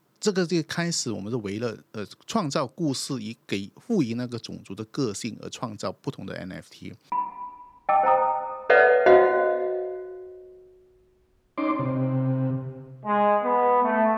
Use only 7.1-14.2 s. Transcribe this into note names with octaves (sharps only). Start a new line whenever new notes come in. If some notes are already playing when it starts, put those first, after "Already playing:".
B5
D#5 G5 A5 D6 E6
C5 G5 A#5 D#6
A4 B4 C#5 D5 E5 F#5
F#4 C5 D#5 F5 F#5
C#4 D#4 C6 D6
C3
G#3
B3
A3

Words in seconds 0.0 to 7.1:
这个就开始，我们是为了呃创造故事，以给赋予那个种族的个性而创造不同的 NFT。